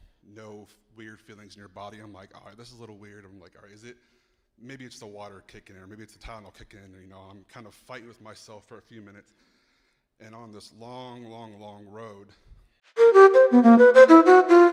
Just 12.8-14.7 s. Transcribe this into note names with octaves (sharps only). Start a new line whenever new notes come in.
A#4
G4
C5
B3
A#3
B4
C5
E4
F#4
F4